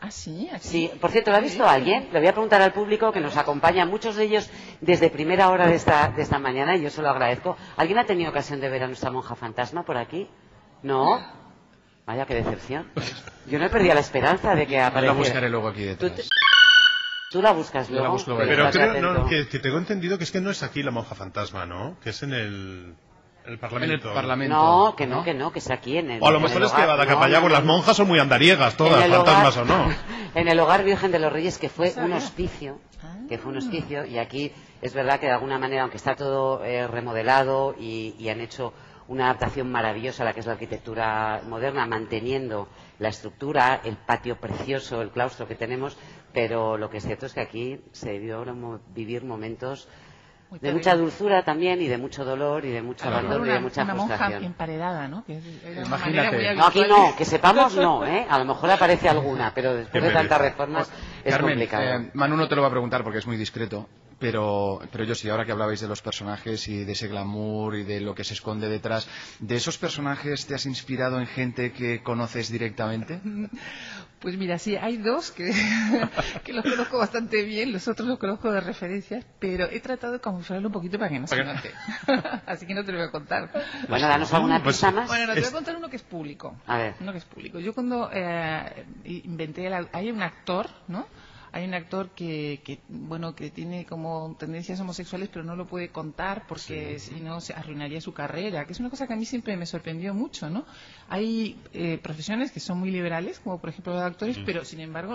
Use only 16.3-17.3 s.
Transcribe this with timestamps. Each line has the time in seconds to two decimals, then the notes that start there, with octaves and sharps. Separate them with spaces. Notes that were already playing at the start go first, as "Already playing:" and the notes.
16.31 G6
16.37 A6
16.42 C#6
16.47 G6
16.53 F#6